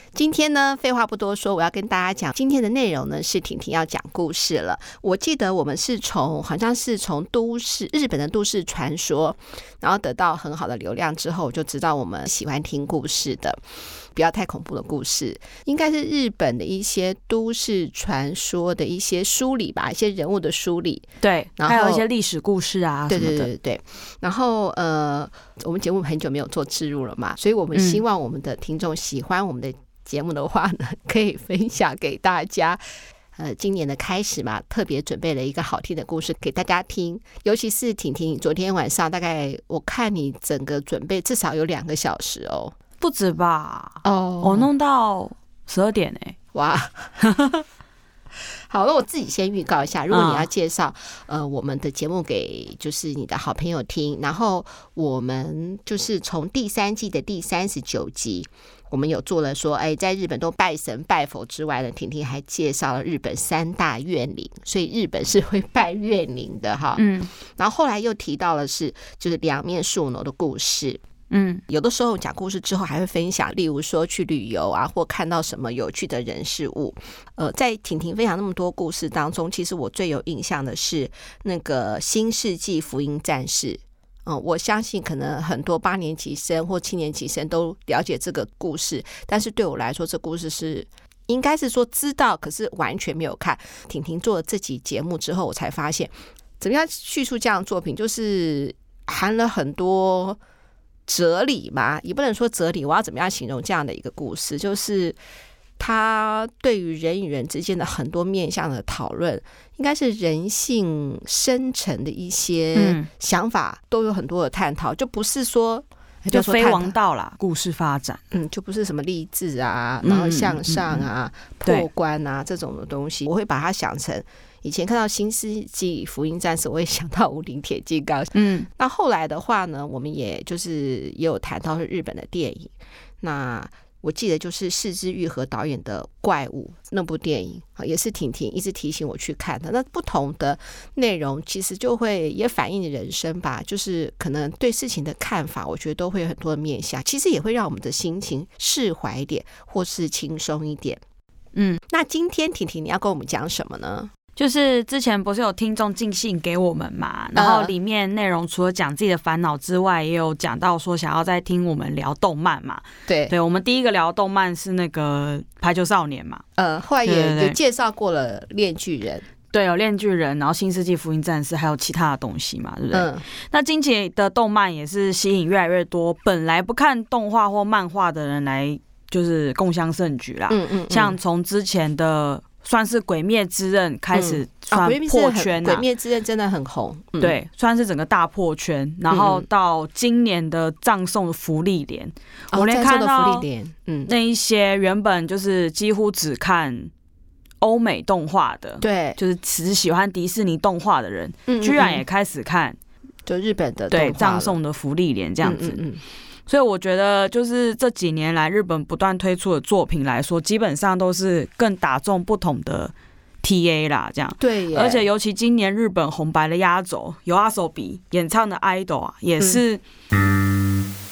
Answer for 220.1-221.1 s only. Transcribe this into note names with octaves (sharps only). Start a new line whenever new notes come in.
G2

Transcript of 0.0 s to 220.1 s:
今天呢，废话不多说，我要跟大家讲今天的内容呢，是婷婷要讲故事了。我记得我们是从好像是从都市日本的都市传说，然后得到很好的流量之后，我就知道我们喜欢听故事的。不要太恐怖的故事，应该是日本的一些都市传说的一些梳理吧，一些人物的梳理。对，然后还有一些历史故事啊，对对对对对。然后呃，我们节目很久没有做植入了嘛，所以我们希望我们的听众喜欢我们的节目的话呢，嗯、可以分享给大家。呃，今年的开始嘛，特别准备了一个好听的故事给大家听，尤其是婷婷，昨天晚上大概我看你整个准备至少有两个小时哦。不止吧？哦，我弄到十二点哎、欸！哇，好，那我自己先预告一下，如果你要介绍、嗯、呃我们的节目给就是你的好朋友听，然后我们就是从第三季的第三十九集，我们有做了说，哎，在日本都拜神拜佛之外呢，婷婷还介绍了日本三大怨灵，所以日本是会拜怨灵的哈。嗯，然后后来又提到了是就是两面树挪的故事。嗯，有的时候讲故事之后还会分享，例如说去旅游啊，或看到什么有趣的人事物。呃，在婷婷分享那么多故事当中，其实我最有印象的是那个《新世纪福音战士》。嗯，我相信可能很多八年级生或七年级生都了解这个故事，但是对我来说，这故事是应该是说知道，可是完全没有看。婷婷做了这集节目之后，我才发现，怎么样叙述这样的作品，就是含了很多。哲理嘛，也不能说哲理。我要怎么样形容这样的一个故事？就是他对于人与人之间的很多面向的讨论，应该是人性深层的一些想法，都有很多的探讨。就不是说就非王道啦，故事发展，嗯，就不是什么励志啊，然后向上啊、破关啊这种的东西。我会把它想成。以前看到《新世纪福音战士》，我也想到武林铁金刚。嗯，那后来的话呢，我们也就是也有谈到是日本的电影。那我记得就是四之愈和导演的《怪物》那部电影，也是婷婷一直提醒我去看的。那不同的内容，其实就会也反映人生吧，就是可能对事情的看法，我觉得都会有很多的面向。其实也会让我们的心情释怀一点，或是轻松一点。嗯，那今天婷婷你要跟我们讲什么呢？就是之前不是有听众寄信给我们嘛，然后里面内容除了讲自己的烦恼之外，也有讲到说想要再听我们聊动漫嘛。对，对我们第一个聊动漫是那个排球少年嘛，呃，后来也也介绍过了恋巨人，对，有恋巨人，然后新世纪福音战士，还有其他的东西嘛，对不对？嗯，那近期的动漫也是吸引越来越多本来不看动画或漫画的人来，就是共襄盛举啦。嗯嗯，像从之前的。算是《鬼灭之刃》开始算破圈，《鬼灭之刃》真的很红，对，算是整个大破圈。然后到今年的《葬送芙莉莲》，我连看到嗯。那一些原本就是几乎只看欧美动画的，对，就是只喜欢迪士尼动画的人，居然也开始看就日本的对《葬送的福利莲》这样子。所以我觉得，就是这几年来日本不断推出的作品来说，基本上都是更打中不同的 TA 啦，这样。对。而且尤其今年日本红白的压轴，有 YOASOBI 演唱的《idol》啊，也是